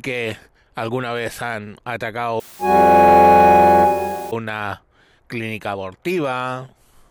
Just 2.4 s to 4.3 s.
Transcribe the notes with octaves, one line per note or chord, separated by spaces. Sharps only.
F2 G3 F#4 G#5